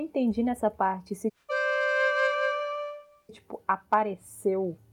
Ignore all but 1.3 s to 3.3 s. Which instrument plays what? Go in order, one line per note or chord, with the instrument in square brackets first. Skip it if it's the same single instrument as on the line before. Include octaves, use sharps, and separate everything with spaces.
[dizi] C5 [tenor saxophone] D5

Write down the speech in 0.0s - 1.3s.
entendi nessa parte se,